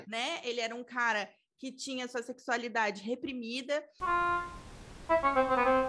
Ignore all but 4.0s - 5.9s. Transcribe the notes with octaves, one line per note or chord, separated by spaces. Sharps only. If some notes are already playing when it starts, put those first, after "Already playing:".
F#4
F4
E4
C#4
C4
C4
B3
C4